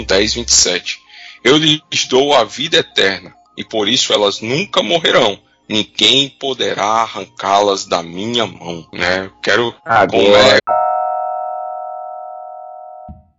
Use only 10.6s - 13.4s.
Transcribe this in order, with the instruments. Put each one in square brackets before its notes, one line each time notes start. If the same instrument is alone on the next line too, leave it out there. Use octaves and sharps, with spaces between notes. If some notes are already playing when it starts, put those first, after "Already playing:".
[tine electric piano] D#5 F5 F#5 A#5 E6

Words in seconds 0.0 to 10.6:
10, 27. Eu lhes dou a vida eterna, e por isso elas nunca morrerão. Ninguém poderá arrancá-las da minha mão, né? Quero Agora,